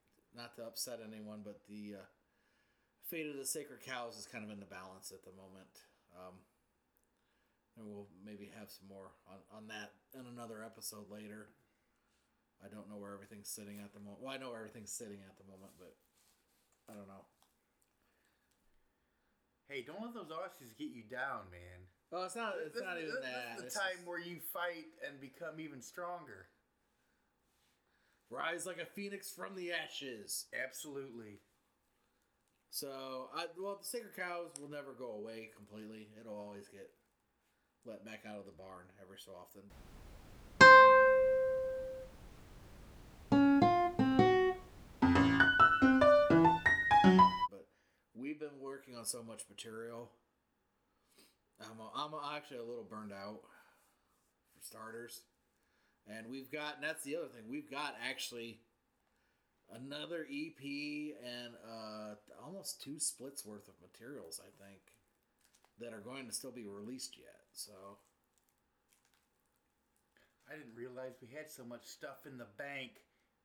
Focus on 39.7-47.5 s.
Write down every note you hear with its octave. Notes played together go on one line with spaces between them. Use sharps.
C5
C#4
F4
C4
F#4
F2
A1
F#6
E6
C4
D5
E3
A5
A#6
G#5
F#3
B5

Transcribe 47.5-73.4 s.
But we've been working on so much material. I'm, a, I'm actually a little burned out, for starters. And we've got, and that's the other thing, we've got actually another EP and uh, almost two splits worth of materials, I think, that are going to still be released yet. So. I didn't realize we had so much stuff in the bank.